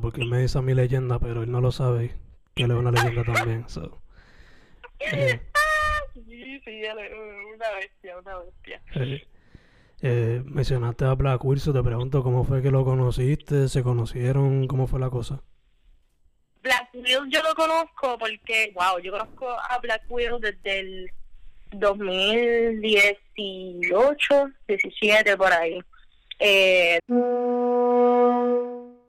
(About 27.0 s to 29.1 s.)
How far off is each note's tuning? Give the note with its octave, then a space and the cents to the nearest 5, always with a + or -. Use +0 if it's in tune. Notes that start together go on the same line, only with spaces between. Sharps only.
B3 -20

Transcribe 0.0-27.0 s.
porque él me dice a mi leyenda, pero él no lo sabe él es una leyenda también. So. Eh, sí, sí, una bestia, una bestia. Eh, eh, mencionaste a Black Wilson, te pregunto cómo fue que lo conociste, se conocieron, cómo fue la cosa. Black Will yo lo conozco porque, wow, yo conozco a Black Will desde el 2018, 17 por ahí. Eh,